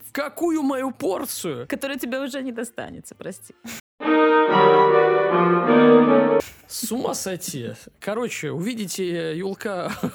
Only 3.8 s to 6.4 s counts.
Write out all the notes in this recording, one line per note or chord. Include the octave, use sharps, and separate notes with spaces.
D#4 A#4
D#3 F#3 G3 F#4 A#4 B5
F#4 B4 D5
F3
D#3 A#3 B3 D#4 A#4 D5
A3 C#4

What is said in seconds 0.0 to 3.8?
Какую мою порцию? Которая тебе уже не достанется, прости.